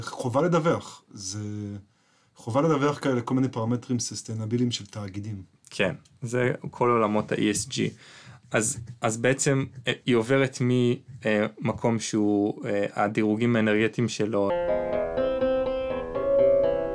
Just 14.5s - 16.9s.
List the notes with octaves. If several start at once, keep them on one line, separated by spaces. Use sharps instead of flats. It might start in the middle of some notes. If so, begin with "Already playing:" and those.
Already playing: F3
G#3 B3
E2
C4
C4
C4
E2
C3 C#4
C3
E3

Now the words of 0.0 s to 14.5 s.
חובה לדווח. זה חובה לדווח כאלה כל מיני פרמטרים ססטנביליים של תאגידים. כן, זה כל עולמות ה-ESG. אז, אז בעצם אה, היא עוברת ממקום שהוא, אה, הדירוגים האנרגטיים שלו